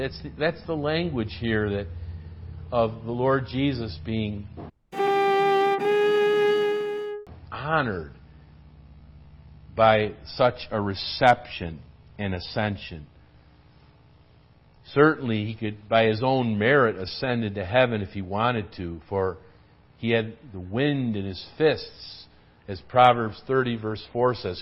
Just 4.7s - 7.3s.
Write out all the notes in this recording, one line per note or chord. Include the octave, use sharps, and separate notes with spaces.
G4
G#4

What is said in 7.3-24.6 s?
honored by such a reception and ascension. Certainly, he could, by his own merit, ascend into heaven if he wanted to, for he had the wind in his fists, as Proverbs 30, verse 4 says.